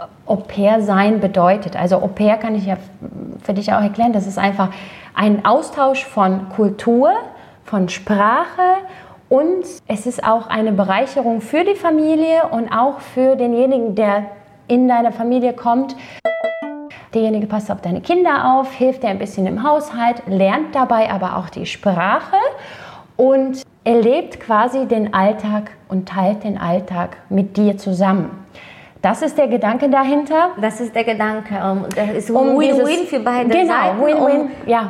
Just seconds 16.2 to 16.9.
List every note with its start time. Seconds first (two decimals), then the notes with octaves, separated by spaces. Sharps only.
16.25 E5
16.44 E5
16.62 D4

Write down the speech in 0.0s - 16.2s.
Au pair sein bedeutet. Also Au pair kann ich ja für dich auch erklären, das ist einfach ein Austausch von Kultur, von Sprache und es ist auch eine Bereicherung für die Familie und auch für denjenigen, der in deine Familie kommt.